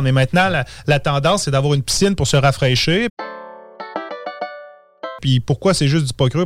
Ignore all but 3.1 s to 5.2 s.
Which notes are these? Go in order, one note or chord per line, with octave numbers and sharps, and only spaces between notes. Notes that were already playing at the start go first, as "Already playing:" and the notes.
F#3 A3 D4 A4 C5
F#4 A4
E4 G4
B4 D5
D5 F#5
D5 F#5
C5 E5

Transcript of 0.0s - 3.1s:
Mais maintenant, la, la tendance, c'est d'avoir une piscine pour se rafraîchir.